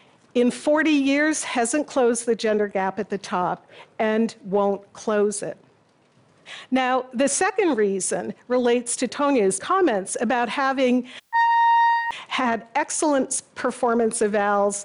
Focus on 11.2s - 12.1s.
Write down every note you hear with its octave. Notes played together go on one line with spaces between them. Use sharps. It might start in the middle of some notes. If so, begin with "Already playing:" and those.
A#5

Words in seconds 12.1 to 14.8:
had excellent performance evals,